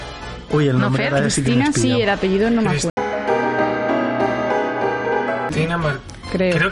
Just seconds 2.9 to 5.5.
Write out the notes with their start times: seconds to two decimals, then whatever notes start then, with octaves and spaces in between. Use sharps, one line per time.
2.97 C#2 G#4 B4
3.13 B4 D#5
3.27 B2 G4 A#4
3.43 D#4 G4
3.58 C#2 D#4 G4
3.89 B2 C#4 E4
4.20 C#2 D#4 G4
4.46 C#5
4.50 B2 G#4 B4
4.81 C#2 G4 A#4
5.05 A#4
5.12 B2 G#4 B4
5.28 C#5 E5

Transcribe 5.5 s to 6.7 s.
Cristina creo. creo.